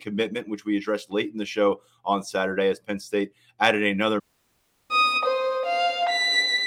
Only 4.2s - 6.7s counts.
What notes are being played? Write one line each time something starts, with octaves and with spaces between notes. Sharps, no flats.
D#6
C5
F5
B6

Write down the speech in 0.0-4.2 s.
commitment which we addressed late in the show on Saturday as Penn State added another